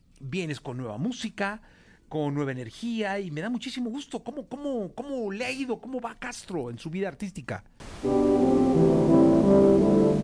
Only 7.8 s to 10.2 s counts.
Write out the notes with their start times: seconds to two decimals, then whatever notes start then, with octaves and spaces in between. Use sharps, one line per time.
8.04 B2 B3 D4 G4
8.39 A2 F3 C4 G4
8.73 D2 C3 E3
9.09 A2 G3 C4 E4
9.43 E2 D3 G3
9.79 D3 F3 A3 E4 A4